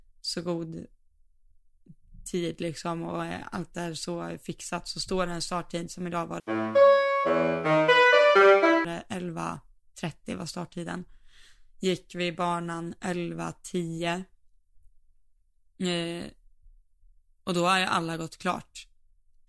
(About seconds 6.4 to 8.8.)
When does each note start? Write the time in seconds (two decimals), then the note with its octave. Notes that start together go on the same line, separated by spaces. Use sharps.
6.48 A2
6.76 C#5
7.25 E2
7.64 D#3
7.89 B4
8.13 D5
8.35 G3
8.63 E4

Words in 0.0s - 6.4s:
så god tid liksom och allt är så fixat så står det en starttid som idag var